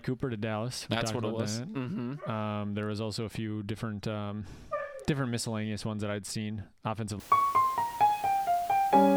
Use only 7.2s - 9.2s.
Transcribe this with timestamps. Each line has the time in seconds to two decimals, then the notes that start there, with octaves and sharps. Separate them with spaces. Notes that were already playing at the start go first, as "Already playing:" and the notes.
7.32 C#6
7.55 C6
7.78 A#5
8.01 G#5
8.24 G5
8.47 F5
8.70 G5
8.93 G3 C#4 G#5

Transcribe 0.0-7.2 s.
Cooper to Dallas. We that's what it was. that. hmm Um, there was also a few different um, different miscellaneous ones that I'd seen. Offensive